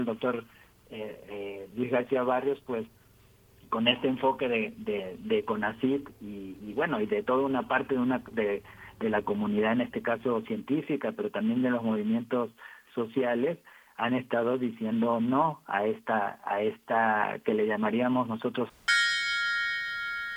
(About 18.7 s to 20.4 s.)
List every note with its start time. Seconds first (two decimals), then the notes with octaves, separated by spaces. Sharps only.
18.88 F6 F#6 G#6 A#6 C#7